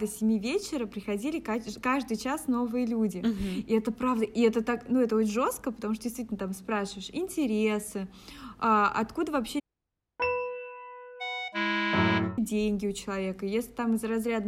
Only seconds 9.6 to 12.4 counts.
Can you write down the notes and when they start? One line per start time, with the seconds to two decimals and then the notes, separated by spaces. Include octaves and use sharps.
10.20 B4 E7
11.20 F#5
11.54 G#3 E4
11.93 F#2 A2